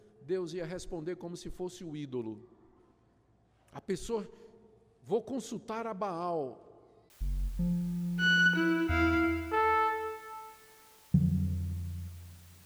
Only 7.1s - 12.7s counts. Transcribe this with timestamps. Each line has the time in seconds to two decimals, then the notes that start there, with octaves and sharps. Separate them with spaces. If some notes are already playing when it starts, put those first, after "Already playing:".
7.21 F#1
7.59 F3
8.20 F#6
8.55 E4
8.89 E2 E4 F5
9.52 A4
11.14 F2 D3 F3 F#3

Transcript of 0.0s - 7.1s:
Deus ia responder como se fosse o ídolo. A pessoa, vou consultar a Baal,